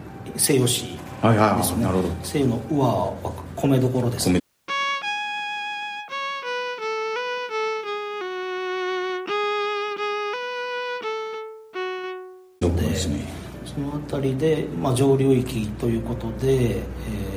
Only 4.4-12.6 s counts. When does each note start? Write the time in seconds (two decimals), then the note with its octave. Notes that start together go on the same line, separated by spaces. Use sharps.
4.68 C#5
5.04 G#5
6.10 C#5
6.44 B4
6.81 A4
7.16 B4
7.51 A4
7.85 G#4
8.21 F#4
9.28 G#4
9.98 G#4
10.33 B4
11.03 A4
11.74 F#4